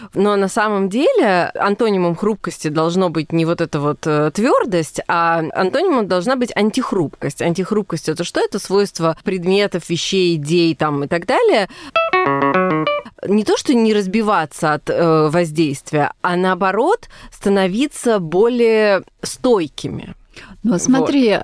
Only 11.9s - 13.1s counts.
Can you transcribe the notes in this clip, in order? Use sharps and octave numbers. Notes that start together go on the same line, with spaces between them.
E5
F#4
C#3
C#3
F#3
D#3
D5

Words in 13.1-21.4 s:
Не то, что не разбиваться от воздействия, а наоборот становиться более стойкими. Ну, смотри, вот.